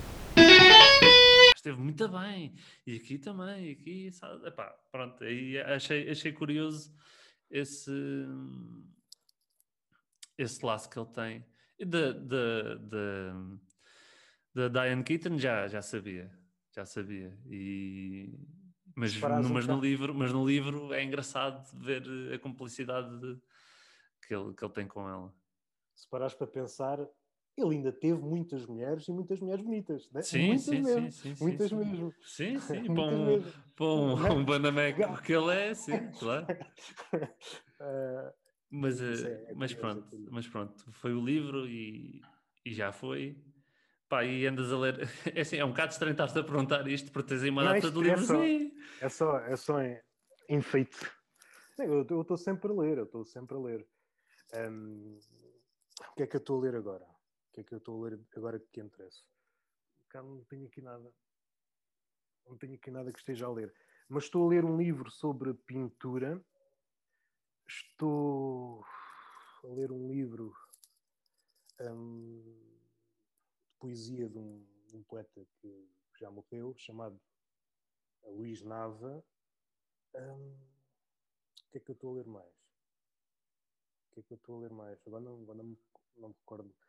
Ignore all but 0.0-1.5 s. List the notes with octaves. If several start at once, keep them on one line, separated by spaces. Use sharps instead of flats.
E4
F#4
F#4
A4
C#5
B4